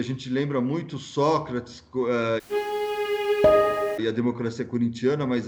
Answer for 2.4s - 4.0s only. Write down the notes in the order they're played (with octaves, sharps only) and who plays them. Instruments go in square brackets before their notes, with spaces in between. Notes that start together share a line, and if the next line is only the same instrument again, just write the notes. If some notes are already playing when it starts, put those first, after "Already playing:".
[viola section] G#4
[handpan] D#5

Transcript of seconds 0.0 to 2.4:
gente lembra muito Sócrates uh,